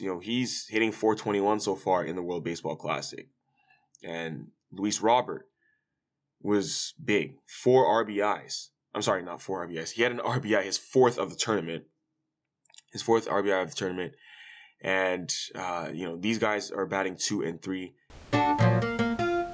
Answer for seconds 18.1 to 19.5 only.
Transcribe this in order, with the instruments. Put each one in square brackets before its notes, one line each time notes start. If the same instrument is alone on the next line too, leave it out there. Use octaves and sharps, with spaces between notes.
[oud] D4 F#4 A4
A#2 F3 F#3
A#3
A#3
F4